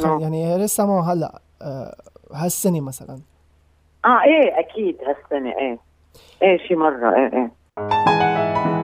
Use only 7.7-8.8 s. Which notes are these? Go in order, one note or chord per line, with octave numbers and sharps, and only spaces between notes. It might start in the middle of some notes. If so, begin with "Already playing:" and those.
G#2
A5
E3 G#3 G#5
F#5
G#2 E5
B5
E3 G#3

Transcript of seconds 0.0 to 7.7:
خمس يعني لسه ما هلأ آه هالسنة مثلا آه إيه أكيد هالسنة إيه إيه شي مرة إيه إيه